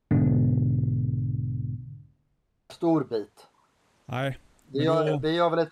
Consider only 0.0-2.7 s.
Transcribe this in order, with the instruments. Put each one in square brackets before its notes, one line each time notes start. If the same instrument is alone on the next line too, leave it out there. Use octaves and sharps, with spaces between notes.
[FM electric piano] B1 G#2 B2 D3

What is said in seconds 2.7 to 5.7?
stor bit. Nej, Vi gör, då- vi gör väl ett